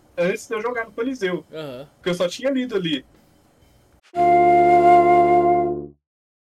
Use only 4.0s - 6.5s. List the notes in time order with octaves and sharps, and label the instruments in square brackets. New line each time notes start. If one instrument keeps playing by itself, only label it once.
[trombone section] D2 F4 [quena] F5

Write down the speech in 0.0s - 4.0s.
antes de eu jogar no Coliseu. Aham. Porque eu só tinha lido ali.